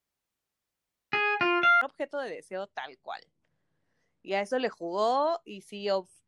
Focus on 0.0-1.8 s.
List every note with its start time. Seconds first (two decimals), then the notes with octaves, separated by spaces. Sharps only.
1.13 G#4
1.41 F4
1.63 F5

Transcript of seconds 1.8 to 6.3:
objeto de deseo tal cual. Y a eso le jugó y sí, o,